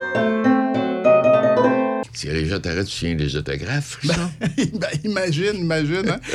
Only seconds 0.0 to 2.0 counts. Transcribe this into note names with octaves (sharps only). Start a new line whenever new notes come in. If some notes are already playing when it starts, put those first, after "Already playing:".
Already playing: F#2 C5
A3
C4
F#3
C3 D#5
D#5
A3
D#5
B4
C4 C5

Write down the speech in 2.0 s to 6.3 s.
Si les gens t'arrêtent, tu signes des autographes, ça? Ben, imagine, imagine. Hein?